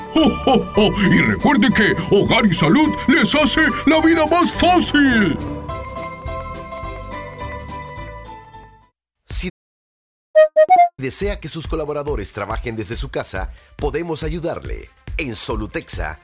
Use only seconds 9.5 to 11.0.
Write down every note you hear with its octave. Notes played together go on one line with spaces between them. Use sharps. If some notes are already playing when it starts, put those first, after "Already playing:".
D#5
D#5
F#5
F5